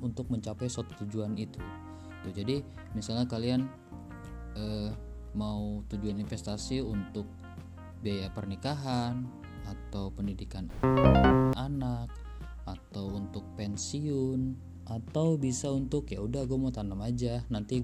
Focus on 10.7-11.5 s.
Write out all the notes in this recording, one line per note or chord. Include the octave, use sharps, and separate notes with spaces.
C3
C#5
C2 D#5
F5
C3 F#5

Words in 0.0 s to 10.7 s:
untuk mencapai suatu tujuan itu. Jadi misalnya kalian eh, mau tujuan investasi untuk biaya pernikahan atau pendidikan